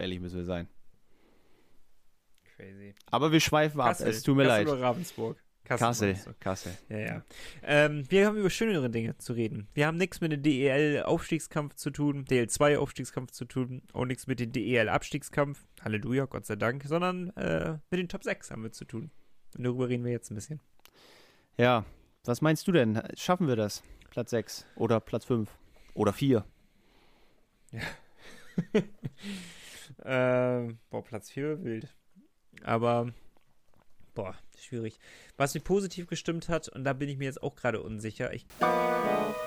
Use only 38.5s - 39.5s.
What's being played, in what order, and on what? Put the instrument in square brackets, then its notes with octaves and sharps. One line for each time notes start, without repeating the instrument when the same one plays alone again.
[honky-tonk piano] F3 F#5 D6 [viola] A#3 B4 [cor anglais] B3 [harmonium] D#5
[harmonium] D3 G#3 A3 [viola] B4 D#5